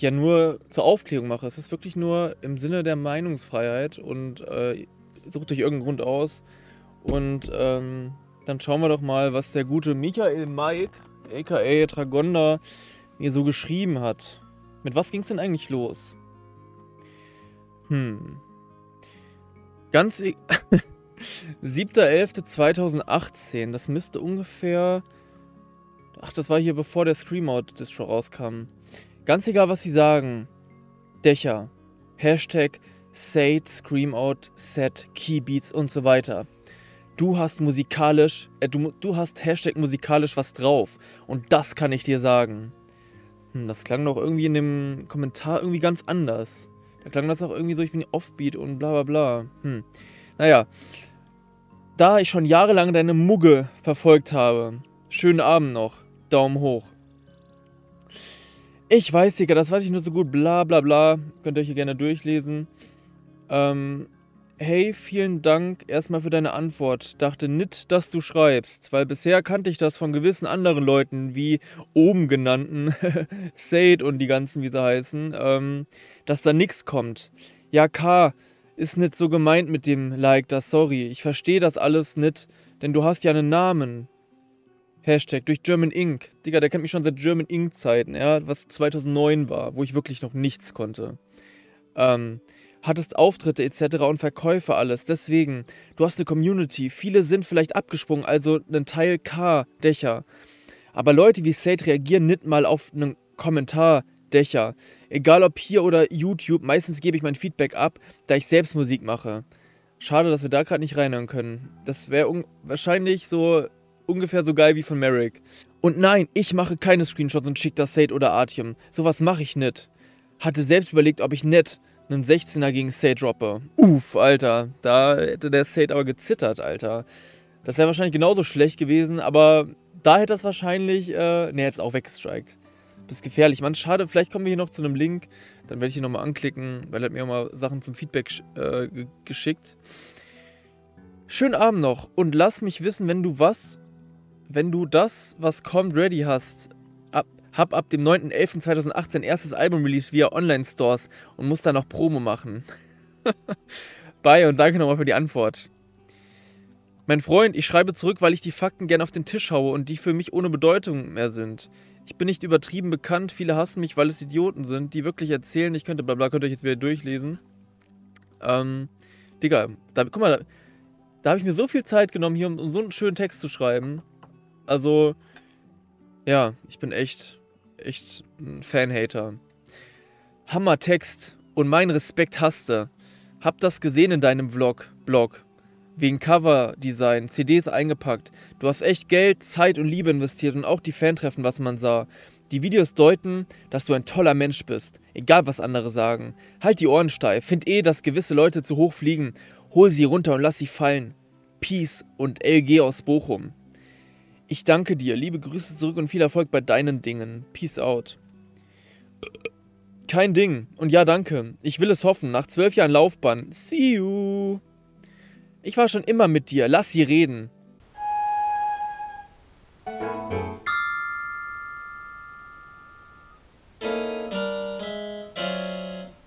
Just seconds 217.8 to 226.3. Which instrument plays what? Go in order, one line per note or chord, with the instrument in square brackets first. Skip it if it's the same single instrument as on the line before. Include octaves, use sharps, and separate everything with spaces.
[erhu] G#5
[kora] A3 [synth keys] F#5
[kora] A2 A3 B3 [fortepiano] A#4 G#5
[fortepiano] E4
[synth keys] F#2 [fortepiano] A3 G#4 A4 [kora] E5 F#5 G5
[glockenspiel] D6 D#6 F6 A6 C7
[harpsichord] A#3 C#4 D#4 E4 A4
G3 D4 A#4
G#3 E5
F#3 C#4 F4 C5 D5 E5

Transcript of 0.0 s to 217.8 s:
ja nur zur Aufklärung mache, es ist wirklich nur im Sinne der Meinungsfreiheit und äh, sucht euch irgendeinen Grund aus. Und ähm, dann schauen wir doch mal, was der gute Michael Mike, aka Dragonda, mir so geschrieben hat. Mit was ging es denn eigentlich los? Hm. Ganz. E 7.11.2018. Das müsste ungefähr. Ach, das war hier bevor der Screamout-Distro rauskam. Ganz egal, was sie sagen. Dächer. Hashtag Sate, Screamout, Set, Keybeats und so weiter. Du hast musikalisch, äh, du, du hast Hashtag musikalisch was drauf. Und das kann ich dir sagen. Hm, das klang doch irgendwie in dem Kommentar irgendwie ganz anders. Da klang das auch irgendwie so, ich bin offbeat und bla bla bla. Hm. Naja. Da ich schon jahrelang deine Mugge verfolgt habe, schönen Abend noch. Daumen hoch. Ich weiß, Digga, das weiß ich nur so gut. Bla bla bla. Könnt ihr euch hier gerne durchlesen. Ähm, hey, vielen Dank erstmal für deine Antwort. Dachte nicht, dass du schreibst, weil bisher kannte ich das von gewissen anderen Leuten, wie oben genannten, Said und die ganzen, wie sie heißen, ähm, dass da nichts kommt. Ja, K, ist nicht so gemeint mit dem Like, das sorry. Ich verstehe das alles nicht, denn du hast ja einen Namen. Hashtag durch German Ink. Digga, der kennt mich schon seit German Ink Zeiten, ja, was 2009 war, wo ich wirklich noch nichts konnte. Ähm, hattest Auftritte etc. und Verkäufe alles. Deswegen, du hast eine Community. Viele sind vielleicht abgesprungen, also einen Teil K-Dächer. Aber Leute wie Sate reagieren nicht mal auf einen Kommentar Dächer. Egal ob hier oder YouTube, meistens gebe ich mein Feedback ab, da ich selbst Musik mache. Schade, dass wir da gerade nicht reinhören können. Das wäre wahrscheinlich so ungefähr so geil wie von Merrick. Und nein, ich mache keine Screenshots und schicke das Sate oder Artium. Sowas mache ich nicht. Hatte selbst überlegt, ob ich nett einen 16er gegen Sate droppe. Uff, Alter. Da hätte der Sate aber gezittert, Alter. Das wäre wahrscheinlich genauso schlecht gewesen, aber da hätte das wahrscheinlich, äh, ne, jetzt auch weggestrikt. Bist gefährlich. Mann, schade, vielleicht kommen wir hier noch zu einem Link. Dann werde ich hier nochmal anklicken, weil er hat mir auch mal Sachen zum Feedback äh, geschickt. Schönen Abend noch und lass mich wissen, wenn du was, wenn du das, was kommt, ready hast. Ab, hab ab dem 9.11.2018 erstes Album-Release via Online-Stores und muss da noch Promo machen. Bye und danke nochmal für die Antwort. Mein Freund, ich schreibe zurück, weil ich die Fakten gern auf den Tisch haue und die für mich ohne Bedeutung mehr sind. Ich bin nicht übertrieben bekannt, viele hassen mich, weil es Idioten sind, die wirklich erzählen, ich könnte bla bla, könnt ihr euch jetzt wieder durchlesen. Ähm, Digga, da, guck mal, da, da habe ich mir so viel Zeit genommen, hier um, um so einen schönen Text zu schreiben. Also, ja, ich bin echt, echt ein Fan-Hater. Hammer-Text und mein Respekt hasste. Hab das gesehen in deinem Vlog, Blog. Wegen Coverdesign, CDs eingepackt. Du hast echt Geld, Zeit und Liebe investiert und auch die Fantreffen, was man sah. Die Videos deuten, dass du ein toller Mensch bist. Egal was andere sagen. Halt die Ohren steif. Find eh, dass gewisse Leute zu hoch fliegen. Hol sie runter und lass sie fallen. Peace und LG aus Bochum. Ich danke dir. Liebe Grüße zurück und viel Erfolg bei deinen Dingen. Peace out. Kein Ding. Und ja, danke. Ich will es hoffen. Nach zwölf Jahren Laufbahn. See you. Ich war schon immer mit dir. Lass sie reden.